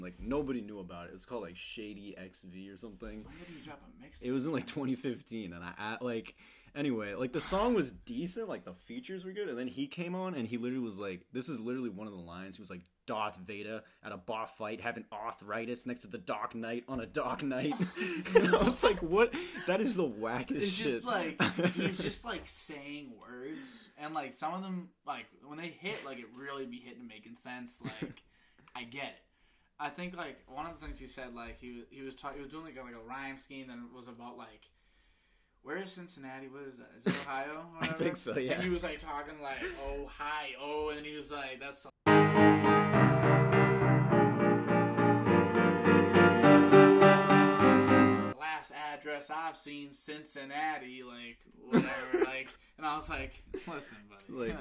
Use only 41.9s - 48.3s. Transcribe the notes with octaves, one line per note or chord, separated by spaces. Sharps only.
G#2 D#3 G#3 D#4
G#2 D#3 G#3 D#4
G#2 D#3 G#3 D#4
C2 C3 D#3 G3
C2 C3 D#3 G3
C2 C3 D#3 G3
C2 C3 D#3 G3
A#2 F3 G#3 D4
A#2 F3 G#3 D4
A#2 F3 G#3 D4
A#2 F3 G#3 D4
G2 F3 A#3 F4
G2 F3 A#3 F4
G2 F3 A#3 F4
G2 F3 A#3 F4
D3 G3 D4 G4
D3 G3 D4 G4
D3 G3 D4 G4
D3 G3 D4 G4
G#2 G3 C4
G#2 G3 C4